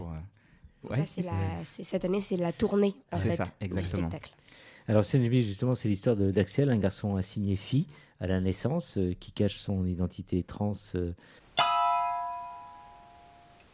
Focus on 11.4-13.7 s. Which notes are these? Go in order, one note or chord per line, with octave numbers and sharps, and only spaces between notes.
F5 G#5 B5 D#6 E6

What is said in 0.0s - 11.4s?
pour. euh, Là, la- cette année, c'est la tournée en fait, ça, du exactement. spectacle. Alors, Saint-Denis, justement, c'est l'histoire de- d'Axel, un garçon assigné fille à la naissance, euh, qui cache son identité trans euh,